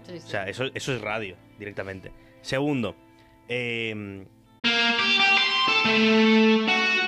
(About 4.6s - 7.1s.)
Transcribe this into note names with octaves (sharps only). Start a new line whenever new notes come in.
A#3
G4
G4
C6
A4
A3
F#4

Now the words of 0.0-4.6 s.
Sí, sí. O sea, eso, eso es radio, directamente. Segundo, eh,